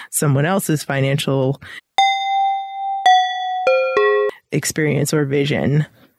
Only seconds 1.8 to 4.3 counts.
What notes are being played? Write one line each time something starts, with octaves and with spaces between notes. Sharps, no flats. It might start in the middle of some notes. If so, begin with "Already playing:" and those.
G5
F#5
C5
G#4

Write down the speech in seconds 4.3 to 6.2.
experience or vision.